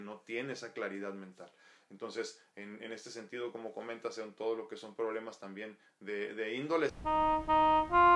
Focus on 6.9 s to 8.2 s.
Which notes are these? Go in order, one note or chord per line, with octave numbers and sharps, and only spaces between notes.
D#4
D#4
F4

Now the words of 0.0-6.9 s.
no tiene esa claridad mental. Entonces, en, este sentido, como comentas, son todo lo que son problemas también de, índole